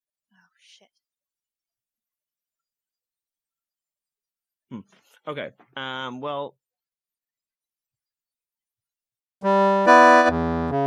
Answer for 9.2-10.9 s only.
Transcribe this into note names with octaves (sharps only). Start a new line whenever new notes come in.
G3
B3 E4 B4 D5
E2
C#3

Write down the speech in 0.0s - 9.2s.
Oh, shit. Okay. Um. Well,